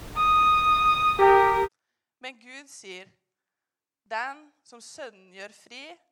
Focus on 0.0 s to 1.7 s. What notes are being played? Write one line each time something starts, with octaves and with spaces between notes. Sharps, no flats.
D#6
G4 A#4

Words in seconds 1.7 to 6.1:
Men Gud sier den som Sønnen gjør fri,